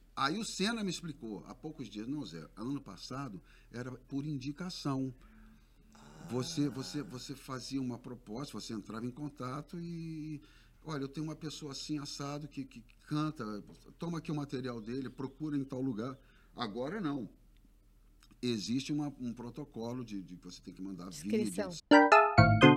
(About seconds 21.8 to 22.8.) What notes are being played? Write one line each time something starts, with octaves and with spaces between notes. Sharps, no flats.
D4 A#4 G5 B5
G#4 E5 F5 A5 D#6 E6
G#1 A2 F5 C#7
B2 D3 C5 C6 D#6 G6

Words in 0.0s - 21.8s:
Aí o Senna me explicou há poucos dias, não, Zé, ano passado era por indicação. Você, você, você fazia uma proposta, você entrava em contato e. Olha, eu tenho uma pessoa assim, assado, que, que canta, toma aqui o material dele, procura em tal lugar. Agora não. Existe uma- um protocolo de, de que você tem que mandar vídeo, Inscrição.